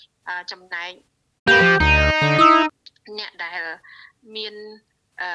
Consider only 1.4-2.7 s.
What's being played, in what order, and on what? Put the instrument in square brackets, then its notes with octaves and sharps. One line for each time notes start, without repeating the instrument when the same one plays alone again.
[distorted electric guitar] A#3 B4 [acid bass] G4 [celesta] G6
[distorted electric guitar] F3
[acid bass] D2 [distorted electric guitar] D#4
[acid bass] D3
[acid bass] E4 [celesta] D#6 E6